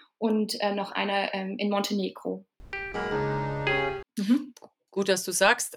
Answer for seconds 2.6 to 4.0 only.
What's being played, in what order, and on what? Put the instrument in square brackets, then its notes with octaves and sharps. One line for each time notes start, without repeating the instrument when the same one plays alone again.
[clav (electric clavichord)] G4
[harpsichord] F#2 [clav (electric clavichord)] E3 A#3 [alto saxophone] G#3 [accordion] B5
[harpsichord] C#2 [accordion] D4 D#4
[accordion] C#3 C#4 [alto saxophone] G4 [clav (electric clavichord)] G#4